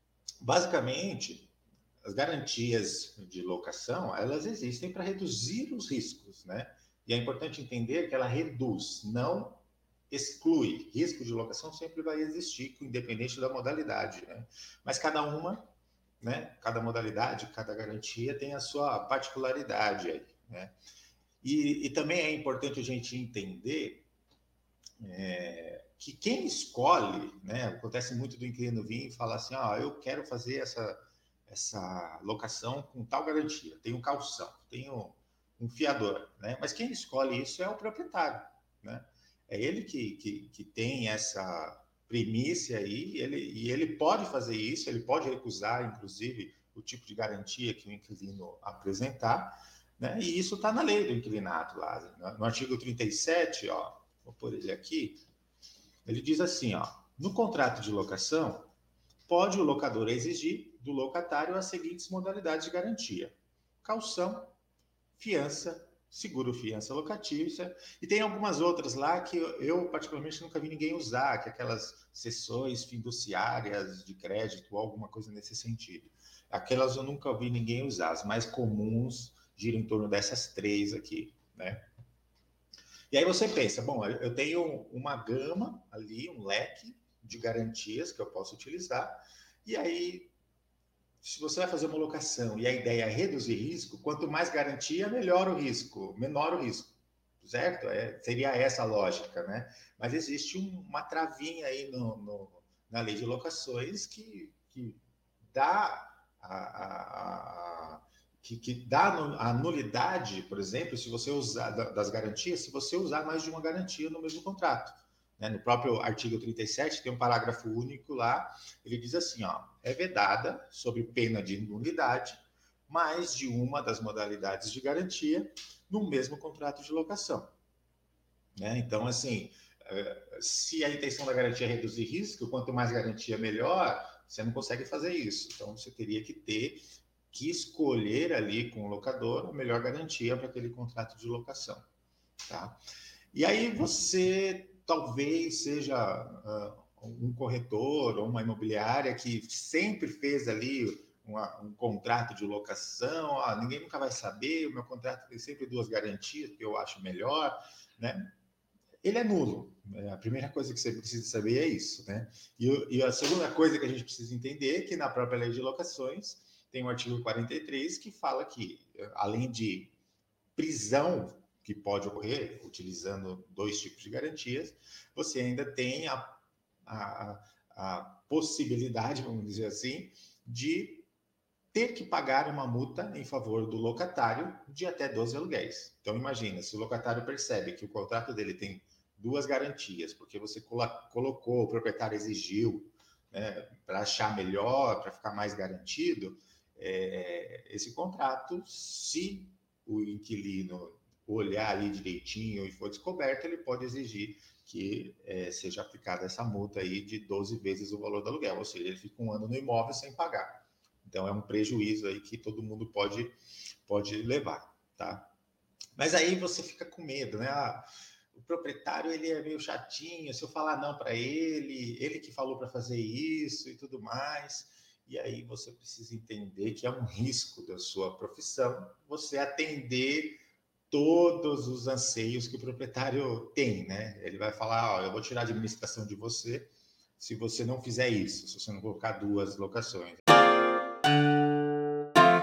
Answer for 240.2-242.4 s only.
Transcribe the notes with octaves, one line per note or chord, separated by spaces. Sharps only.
A#3 C4 F4 G#4 D5
D3 F#5
F3 A3 C4 F4